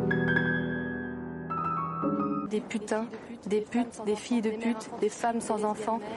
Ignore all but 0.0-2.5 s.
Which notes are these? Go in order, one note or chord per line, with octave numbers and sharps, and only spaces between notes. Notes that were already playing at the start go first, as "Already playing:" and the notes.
Already playing: E2 B2 G3 B3
G#6
G6
G#6
G6
E6
D#6
E6
C#6
G2 D#3 G#3 C#4 E6
D#6